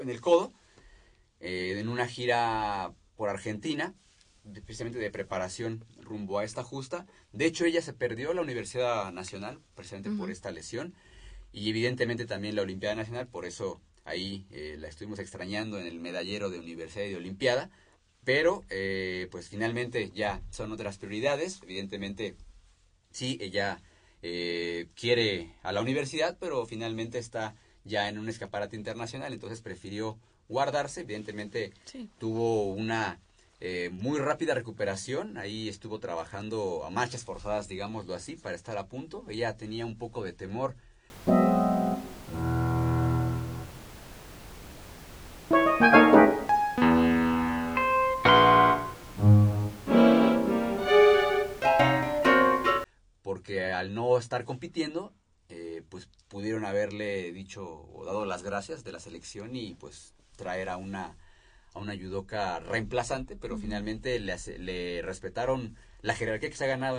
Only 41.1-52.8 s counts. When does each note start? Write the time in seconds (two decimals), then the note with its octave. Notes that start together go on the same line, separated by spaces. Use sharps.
41.27 F#3 G#3 B3 C4 D#5 E5
42.31 E2 B2
45.51 E4 C#5
45.66 D#5
45.80 A#3 G5 G#5
45.92 A#3 D#4 A4 C#5 F5 G#5
46.12 G#3 A3 C#4 D#4 G4 B4
46.49 G#5
46.78 E2 B3
47.77 C5
48.25 A#1 F#4 B4 C6 F6
49.18 G#2
49.88 E3 G3 A#3 C4 C#4 E4
50.45 G3 A#3
50.84 G4 G#4 D5 F#5
51.62 C5 E5 G#5 A#5
51.79 C3 D#4 C#5 F5 F#5
52.02 D4
52.24 F3 C4 F#4 A#4 C5 C#5
52.64 F4 F#4 A4 A#4 C#5